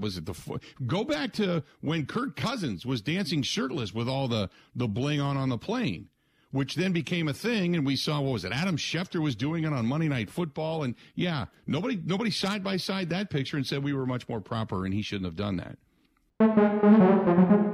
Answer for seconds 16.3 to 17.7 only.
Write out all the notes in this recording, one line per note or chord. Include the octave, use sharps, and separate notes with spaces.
A3
G#3
G#3
A3
F#3
G3
F3
F#3
G#3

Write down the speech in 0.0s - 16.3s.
was it? The go back to when Kirk Cousins was dancing shirtless with all the the bling on on the plane which then became a thing. And we saw, what was it? Adam Schefter was doing it on Monday Night Football. And yeah, nobody, nobody side by side that picture and said we were much more proper and he shouldn't have done that.